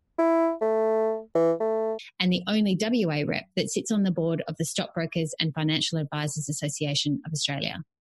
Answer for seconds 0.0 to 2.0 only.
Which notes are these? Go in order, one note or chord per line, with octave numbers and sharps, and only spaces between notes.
E4
A3
E3
A3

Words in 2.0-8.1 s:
and the only WA rep that sits on the board of the Stockbrokers and Financial Advisors Association of Australia.